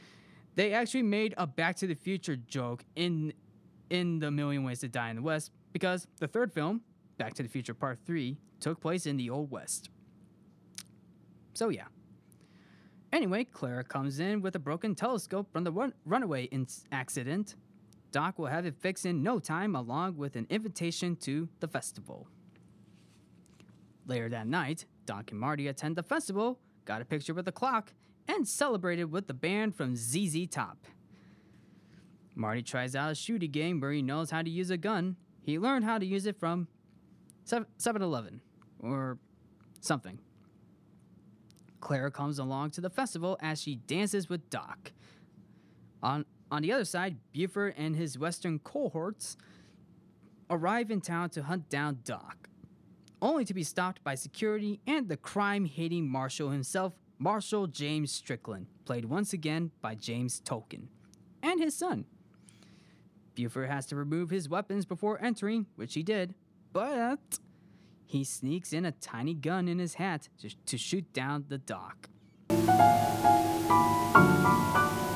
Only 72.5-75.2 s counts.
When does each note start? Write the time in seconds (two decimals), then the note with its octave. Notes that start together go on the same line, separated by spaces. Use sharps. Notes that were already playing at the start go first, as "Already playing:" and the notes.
Already playing: A2 F3 D5
72.68 F#5
72.79 F5 G#5
73.24 F5 G#5
73.70 B5 D6
74.15 F#2 D3 F3 C#6 F6
74.45 B5 D6
74.75 D6 F#6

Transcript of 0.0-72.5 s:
They actually made a Back to the Future joke in in the Million Ways to Die in the West because the third film, Back to the Future Part 3 took place in the Old West. So, yeah. Anyway, Clara comes in with a broken telescope from the run- runaway in- accident. Doc will have it fixed in no time, along with an invitation to the festival. Later that night, Doc and Marty attend the festival, got a picture with the clock, and celebrated with the band from ZZ Top. Marty tries out a shooting game where he knows how to use a gun. He learned how to use it from 7 Eleven or something. Clara comes along to the festival as she dances with Doc. On, on the other side, Buford and his western cohorts arrive in town to hunt down Doc, only to be stopped by security and the crime hating marshal himself, Marshal James Strickland, played once again by James Tolkan, and his son. Buford has to remove his weapons before entering, which he did, but he sneaks in a tiny gun in his hat to, to shoot down the Doc.